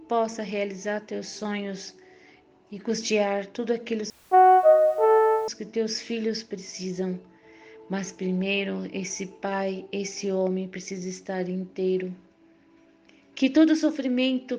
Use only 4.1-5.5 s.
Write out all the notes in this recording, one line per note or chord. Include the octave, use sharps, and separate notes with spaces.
F#4
D#5
A4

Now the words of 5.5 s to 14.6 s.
que teus filhos precisam. Mas primeiro, esse pai, esse homem precisa estar inteiro que todo sofrimento